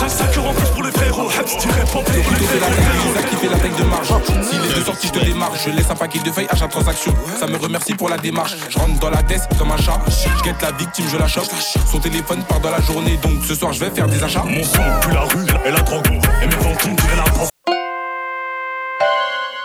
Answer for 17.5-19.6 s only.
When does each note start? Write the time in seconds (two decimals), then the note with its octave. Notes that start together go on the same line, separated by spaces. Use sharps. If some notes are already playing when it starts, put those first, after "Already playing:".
17.67 F4 C5 F#5
19.00 C#5 D5 E5 G5 C6 F#6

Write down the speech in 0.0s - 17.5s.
5 euros en plus pour les frérots, Hebs dirait pas en plus pour les C'est la taille de marge. Si les deux sorties, je te démarre. Je laisse un paquet de feuilles à chaque transaction. Ça me remercie pour la démarche. Je rentre dans la tête comme un chat. Je guette la victime, je la chope. Son téléphone part dans la journée, donc ce soir je vais faire des achats. Mon sang pue la rue et la drogue. Et mes ventons dirait la drogue.